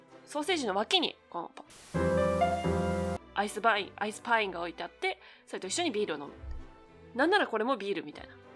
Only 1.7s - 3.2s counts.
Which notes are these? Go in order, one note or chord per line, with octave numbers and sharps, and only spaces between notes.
F2 E3 G3 C4 C5
D5
F5
F2 E3 G3 C4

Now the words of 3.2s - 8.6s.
アイスバイン、アイスパインが置いてあって、それと一緒にビールを飲む。なんならこれもビールみたいな